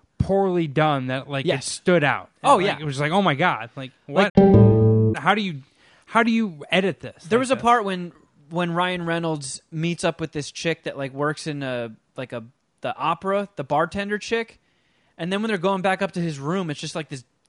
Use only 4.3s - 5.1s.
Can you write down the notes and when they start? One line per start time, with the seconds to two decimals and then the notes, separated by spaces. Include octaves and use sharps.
4.37 G3
4.54 A2